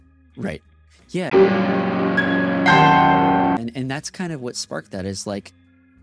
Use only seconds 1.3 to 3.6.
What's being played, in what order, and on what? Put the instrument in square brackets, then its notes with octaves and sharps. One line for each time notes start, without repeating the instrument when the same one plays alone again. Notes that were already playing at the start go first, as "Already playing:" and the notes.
[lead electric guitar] F#2 A#2 [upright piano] G3
[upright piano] G#6
[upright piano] D#2 G6 C7 [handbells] F#5 A5 C6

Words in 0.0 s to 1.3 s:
Right. Yeah.